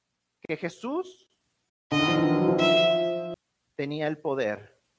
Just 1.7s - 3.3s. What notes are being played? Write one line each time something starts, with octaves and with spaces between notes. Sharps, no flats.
D3 D#5
D#3
F3
E3
F#3
F3
E5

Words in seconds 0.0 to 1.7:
que Jesús